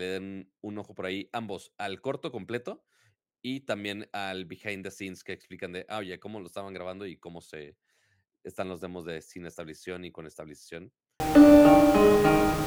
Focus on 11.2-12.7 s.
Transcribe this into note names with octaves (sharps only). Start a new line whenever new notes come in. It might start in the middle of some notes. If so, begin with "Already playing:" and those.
Already playing: D#3
D4
D#3
G#3
D#3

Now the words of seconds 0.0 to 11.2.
den un ojo por ahí, ambos al corto completo y también al behind the scenes que explican de, ah, oye, cómo lo estaban grabando y cómo se están los demos de sin estabilización y con estabilización